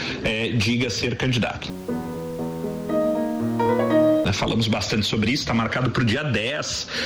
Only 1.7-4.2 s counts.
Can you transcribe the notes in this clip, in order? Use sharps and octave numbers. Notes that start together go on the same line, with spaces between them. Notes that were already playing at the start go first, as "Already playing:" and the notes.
Already playing: F#2
E2 B3 B4
E2
E2
G#3
A#3 D#4 D#5
A#3
A#2
A#4
A#2 B4
C#5
D#3 D#4 D#5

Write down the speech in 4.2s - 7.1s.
Né? Falamos bastante sobre isso, está marcado para o dia 10,